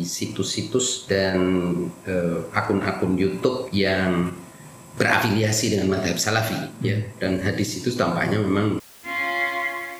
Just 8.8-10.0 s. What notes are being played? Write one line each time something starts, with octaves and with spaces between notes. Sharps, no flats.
C#4 F4